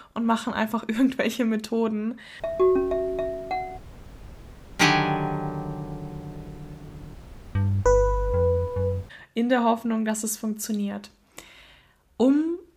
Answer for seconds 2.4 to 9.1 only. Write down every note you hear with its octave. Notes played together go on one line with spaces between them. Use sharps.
E5
F#4
C#4
E5
E5
F#5
D3 D#3 F#3 G4 F#5 G#5
G2
G1 B4
F2
F#2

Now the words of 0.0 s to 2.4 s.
und machen einfach irgendwelche Methoden